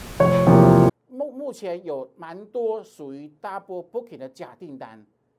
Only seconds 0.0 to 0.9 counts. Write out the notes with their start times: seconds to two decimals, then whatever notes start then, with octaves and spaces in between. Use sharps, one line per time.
0.20 F1 C#5
0.47 E2 C3 F3 A#3